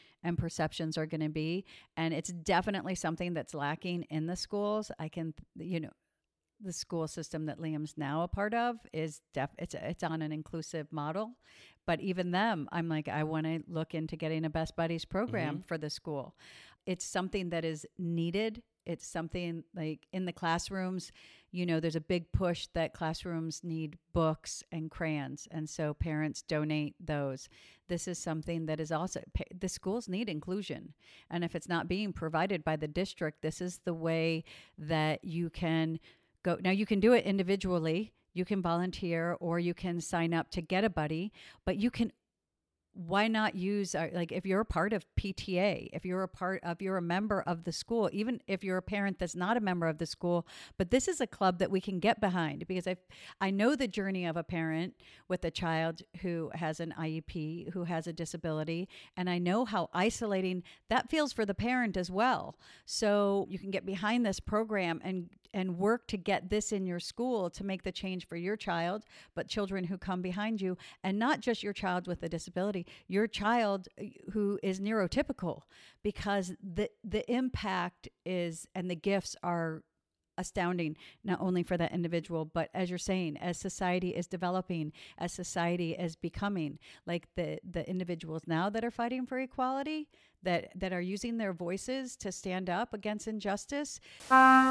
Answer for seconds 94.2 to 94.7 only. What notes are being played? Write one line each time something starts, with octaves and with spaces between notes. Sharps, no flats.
C4